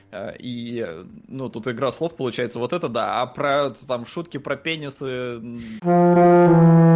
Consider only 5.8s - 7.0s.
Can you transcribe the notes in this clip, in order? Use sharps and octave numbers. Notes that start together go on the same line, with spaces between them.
F3
F3
E3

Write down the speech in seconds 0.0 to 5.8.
и, э, ну, тут игра слов получается, вот это да, а про, там, шутки про пенисы,